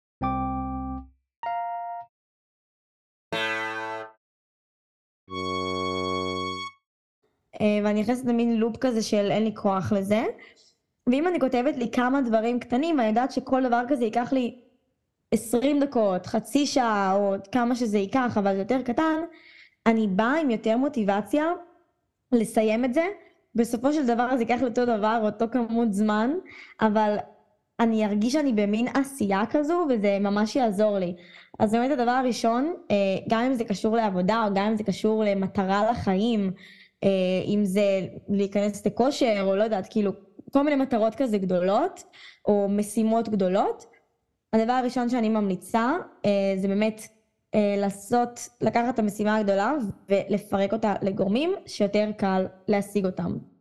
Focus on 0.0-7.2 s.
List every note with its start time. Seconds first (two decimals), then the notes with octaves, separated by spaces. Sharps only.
0.21 C2 C4 G5 D6
1.43 F5 A#5
3.32 A2 A3
5.30 F#2 C#6